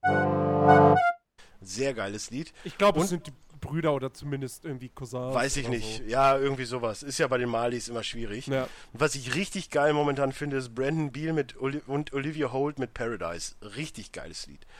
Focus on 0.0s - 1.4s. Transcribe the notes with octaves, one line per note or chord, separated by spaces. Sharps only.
G2 D3 F3 F#5
F#5
F#5
F5